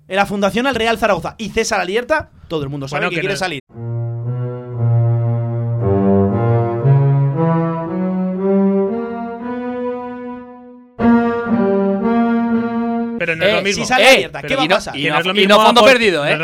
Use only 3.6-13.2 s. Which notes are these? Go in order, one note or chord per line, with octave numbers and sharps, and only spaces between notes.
A#2
B2
A#2
G2
A#2
C#3
E3
F#3
G3
A#3
B3
A#3
G3
A#3
A#3